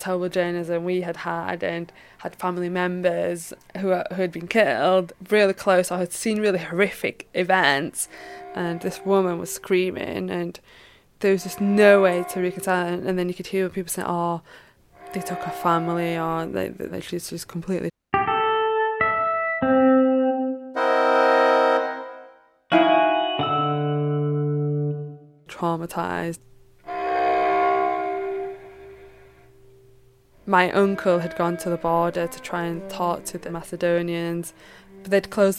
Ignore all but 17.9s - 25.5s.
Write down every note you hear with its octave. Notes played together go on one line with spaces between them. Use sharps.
G4
A4
E5
C4
C4 E4 A#4 C5 D#5 F#5
D#4 E4 F#4 F5 G#5
D3 F#5 E6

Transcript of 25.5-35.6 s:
traumatized. My uncle had gone to the border to try and talk to the Macedonians, but they'd closed